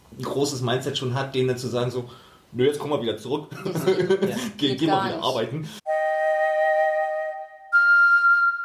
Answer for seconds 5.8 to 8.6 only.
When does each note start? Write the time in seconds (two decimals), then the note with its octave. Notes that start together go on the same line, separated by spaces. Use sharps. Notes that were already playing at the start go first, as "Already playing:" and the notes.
5.87 D#5 G5
7.74 F6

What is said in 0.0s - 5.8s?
großes Mindset schon hat, denen dann zu sagen, so, nö, jetzt komm mal wieder zurück, ja. geh, geh mal wieder nicht. arbeiten.